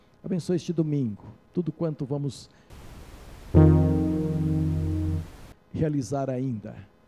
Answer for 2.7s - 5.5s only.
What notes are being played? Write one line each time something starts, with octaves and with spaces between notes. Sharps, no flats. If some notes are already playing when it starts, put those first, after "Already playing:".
F2 D#3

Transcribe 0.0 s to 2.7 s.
Abençoe este domingo, tudo quanto vamos